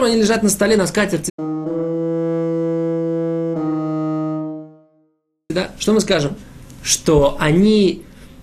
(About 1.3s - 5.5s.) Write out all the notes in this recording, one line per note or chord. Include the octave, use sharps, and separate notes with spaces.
D#3
E3
D#3